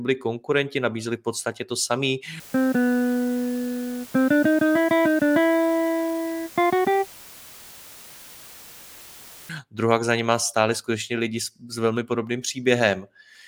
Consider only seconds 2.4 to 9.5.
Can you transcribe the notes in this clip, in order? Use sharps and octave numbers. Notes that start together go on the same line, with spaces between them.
C4
B3
C4
D4
D#4
D#4
E4
E4
D#4
D4
E4
F4
F#4
G4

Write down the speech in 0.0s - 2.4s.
byli konkurenti, nabízeli v podstatě to samý,